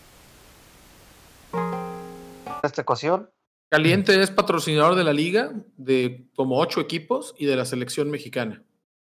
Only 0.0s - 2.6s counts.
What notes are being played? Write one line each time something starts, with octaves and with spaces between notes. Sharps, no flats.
F3 G#4 A#4 G#5 C6
C4
C#4 D4 F#5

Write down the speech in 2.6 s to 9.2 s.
esta ecuación. Caliente es patrocinador de la liga de como ocho equipos y de la selección mexicana.